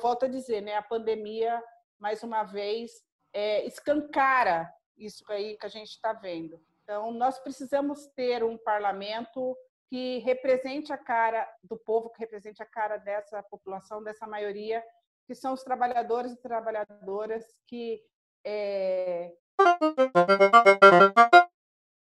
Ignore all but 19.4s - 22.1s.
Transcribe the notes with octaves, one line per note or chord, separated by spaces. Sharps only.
G4
F4
D#4
C4
F3
G3
G3
A#3
G3
G3
F3
G3
A#3
F4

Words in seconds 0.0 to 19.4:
volto a dizer, né, a pandemia, mais uma vez, é, escancara isso aí que a gente está vendo. Então, nós precisamos ter um parlamento que represente a cara do povo, que represente a cara dessa população, dessa maioria, que são os trabalhadores e trabalhadoras que é,